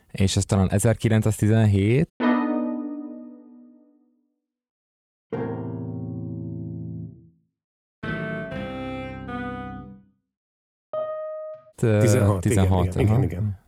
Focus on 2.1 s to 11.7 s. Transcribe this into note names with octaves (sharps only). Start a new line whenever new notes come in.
B3 D4 D#4 A4 B4 D#5
E2 A2 C3 A#4 C5
A1 D#3 F#3 A3
G1 C2 C4
B3
D#5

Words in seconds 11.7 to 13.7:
16, 16 igen, igen, igen, igen.